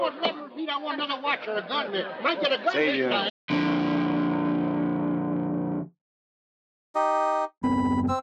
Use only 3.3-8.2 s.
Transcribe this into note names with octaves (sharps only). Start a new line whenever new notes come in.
F2 D3
D#4 G4 D#5
F#1 B3 C4 B5
C4 E6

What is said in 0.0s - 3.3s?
won't never repeat. I want another watch or a gun. Might get a gun Say, this uh, time.